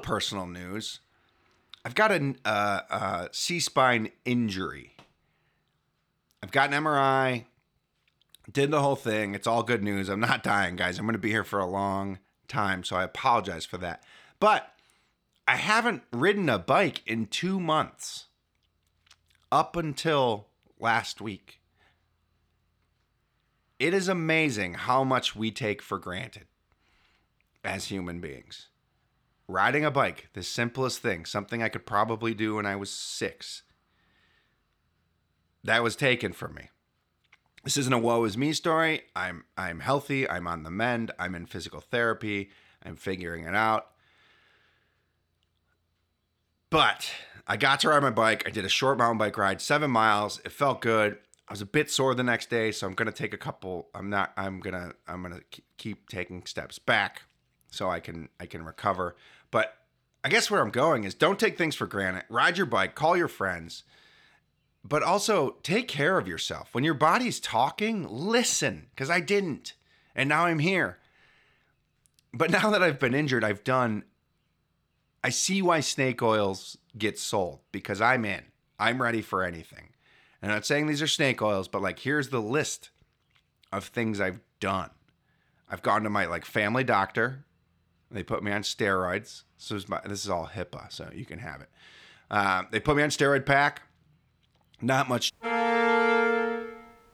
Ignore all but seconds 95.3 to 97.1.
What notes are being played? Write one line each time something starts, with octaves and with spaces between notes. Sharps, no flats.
A#3 A4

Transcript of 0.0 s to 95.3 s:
personal news. I've got a, uh, a C spine injury. I've got an MRI, did the whole thing. It's all good news. I'm not dying, guys. I'm going to be here for a long time, so I apologize for that. But I haven't ridden a bike in two months up until last week. It is amazing how much we take for granted as human beings riding a bike, the simplest thing, something I could probably do when I was six, that was taken from me. This isn't a woe is me story. I'm I'm healthy. I'm on the mend. I'm in physical therapy. I'm figuring it out. But I got to ride my bike. I did a short mountain bike ride, seven miles. It felt good. I was a bit sore the next day, so I'm gonna take a couple. I'm not. I'm gonna. I'm gonna keep taking steps back so I can I can recover. But I guess where I'm going is don't take things for granted. Ride your bike, call your friends, but also take care of yourself. When your body's talking, listen, because I didn't. And now I'm here. But now that I've been injured, I've done I see why snake oils get sold because I'm in. I'm ready for anything. And I'm not saying these are snake oils, but like here's the list of things I've done. I've gone to my like family doctor they put me on steroids. So my, this is all HIPAA, so you can have it. Uh, they put me on steroid pack. Not much